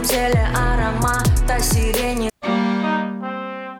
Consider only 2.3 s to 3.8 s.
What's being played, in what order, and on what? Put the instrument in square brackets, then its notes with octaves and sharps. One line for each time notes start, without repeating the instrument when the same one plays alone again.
[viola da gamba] G3 A#3 [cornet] D5
[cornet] D#4
C4